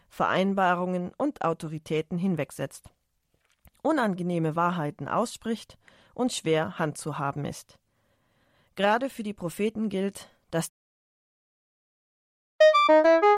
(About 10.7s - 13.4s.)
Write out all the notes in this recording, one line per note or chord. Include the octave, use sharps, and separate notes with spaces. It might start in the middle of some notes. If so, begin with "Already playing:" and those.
D#5
D6
D#4
E4
G#4